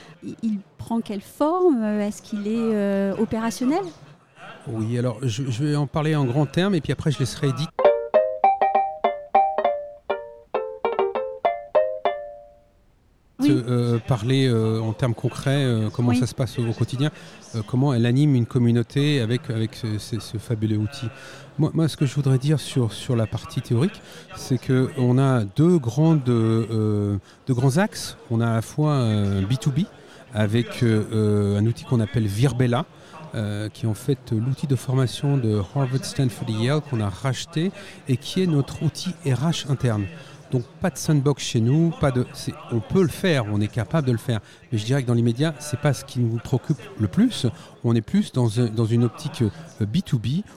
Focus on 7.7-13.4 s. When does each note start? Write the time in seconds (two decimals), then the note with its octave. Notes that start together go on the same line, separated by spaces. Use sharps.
7.79 C5
7.85 A#4 D5
8.14 C5 D#5
8.44 G5
8.61 D#5 G5
8.75 D#5 G5
9.04 D5 F5
9.35 D#5 G5
9.58 D#5
9.64 D5 F5
10.10 A#4 D5
10.54 A4 C5
10.85 A#4
10.92 A4
10.99 G4 A#4
11.15 A4 C5
11.45 D5 F5
11.75 C5 D#5
12.05 D5 F5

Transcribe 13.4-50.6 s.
Oui. euh, parler euh, en termes concrets euh, comment Oui. ça se passe au, au quotidien, euh, comment elle anime une communauté avec, avec ce, ce- ce fabuleux outil. Moi, moi, ce que je voudrais dire sur, sur la partie théorique, c'est qu'on a deux, grandes, euh, deux grands axes. On a à la fois un B2B avec euh, euh, un outil qu'on appelle Virbella, euh, qui est en fait l'outil de formation de Harvard, Stanford et Yale qu'on a racheté et qui est notre outil RH interne. Donc pas de sandbox chez nous, pas de. On peut le faire, on est capable de le faire. Mais je dirais que dans l'immédiat, c'est pas ce qui nous préoccupe le plus. On est plus dans, un- dans une optique euh, B2B